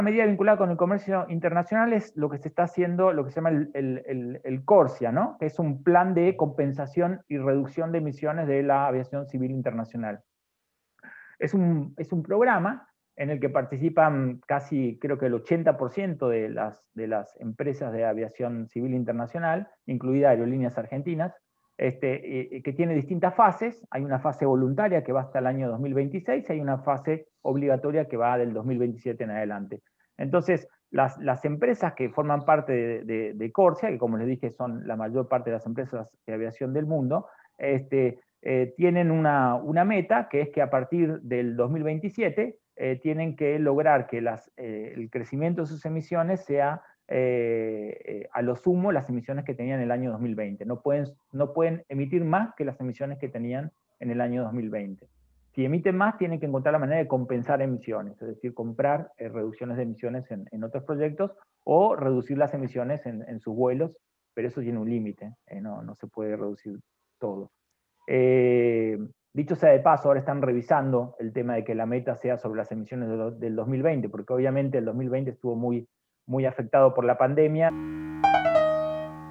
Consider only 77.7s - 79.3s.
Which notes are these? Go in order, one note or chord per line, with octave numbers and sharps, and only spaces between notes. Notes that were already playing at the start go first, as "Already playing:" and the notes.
Already playing: D#2 D#3
G5
F#5
E5
D#5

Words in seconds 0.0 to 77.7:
medida vinculada con el comercio internacional es lo que se está haciendo, lo que se llama el, el, CORSIA, ¿no? que es un plan de compensación y reducción de emisiones de la aviación civil internacional. Es un, es un programa en el que participan casi, creo que el 80% de las, de las empresas de aviación civil internacional, incluidas aerolíneas argentinas, este, que tiene distintas fases. Hay una fase voluntaria que va hasta el año 2026 y hay una fase obligatoria que va del 2027 en adelante. Entonces, las, las empresas que forman parte de, de, Corsia, que como les dije son la mayor parte de las empresas de aviación del mundo, este, eh, tienen una, una meta que es que a partir del 2027 eh, tienen que lograr que las, eh, el crecimiento de sus emisiones sea eh, a lo sumo las emisiones que tenían en el año 2020. No pueden, no pueden emitir más que las emisiones que tenían en el año 2020. Si emiten más, tienen que encontrar la manera de compensar emisiones, es decir, comprar reducciones de emisiones en, en, otros proyectos o reducir las emisiones en, en sus vuelos, pero eso tiene un límite, no, no, se puede reducir todo. Dicho sea de paso, ahora están revisando el tema de que la meta sea sobre las emisiones del 2020, porque obviamente el 2020 estuvo muy, muy afectado por la pandemia,